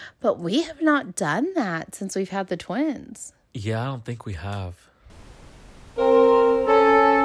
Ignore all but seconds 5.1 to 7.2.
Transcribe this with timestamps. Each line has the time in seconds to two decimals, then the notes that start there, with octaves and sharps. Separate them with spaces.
5.98 C4 A#4
6.67 C#4 A4